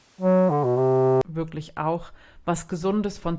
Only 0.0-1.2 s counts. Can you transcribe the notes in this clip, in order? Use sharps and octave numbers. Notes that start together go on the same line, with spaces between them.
F#3
D3
B2
C3